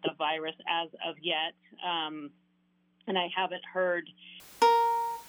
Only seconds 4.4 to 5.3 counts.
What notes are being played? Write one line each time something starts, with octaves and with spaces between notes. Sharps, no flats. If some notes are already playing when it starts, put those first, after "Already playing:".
A#4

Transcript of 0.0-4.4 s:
the virus as of yet, um, and I haven't heard